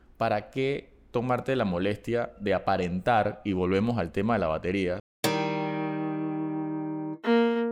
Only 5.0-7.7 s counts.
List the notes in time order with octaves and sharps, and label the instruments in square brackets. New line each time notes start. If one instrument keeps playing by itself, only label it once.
[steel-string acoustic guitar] D#3 G3
[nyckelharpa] A#3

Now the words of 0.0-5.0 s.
¿para qué tomarte la molestia de aparentar? Y volvemos al tema de la batería.